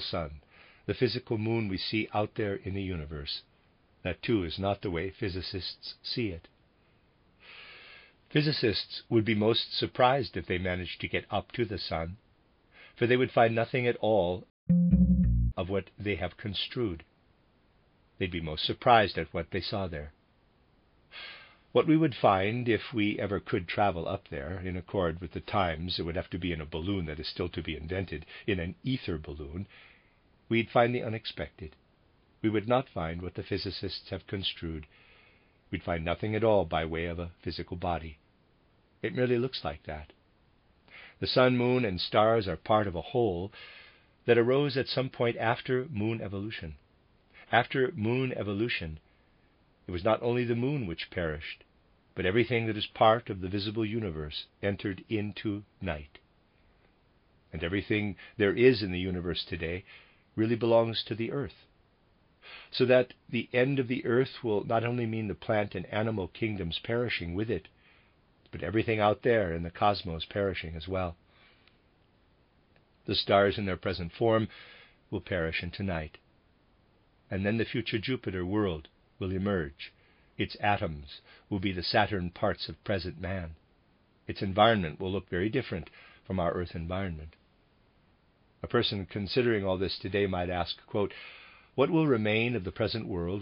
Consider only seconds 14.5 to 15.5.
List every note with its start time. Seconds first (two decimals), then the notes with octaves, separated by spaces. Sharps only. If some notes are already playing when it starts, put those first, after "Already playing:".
14.69 F3
14.91 C2 F3 F#3
15.23 A#1